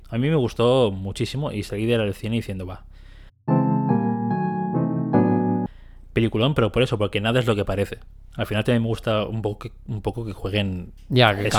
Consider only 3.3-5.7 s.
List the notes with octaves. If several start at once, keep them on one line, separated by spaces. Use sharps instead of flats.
C#3 E3 G#3 C4 A5
A#2 G3 A#3 G#5
D#3 F#3 A3 G#5
C3 E3 A3 C4 D#4
A2 F#3 B3 D4 G#5